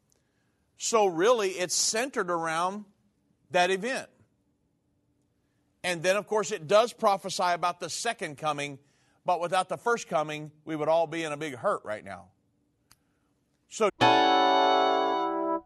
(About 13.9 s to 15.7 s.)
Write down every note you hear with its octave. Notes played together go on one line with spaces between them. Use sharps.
G3 C#4 E4 A4 F#5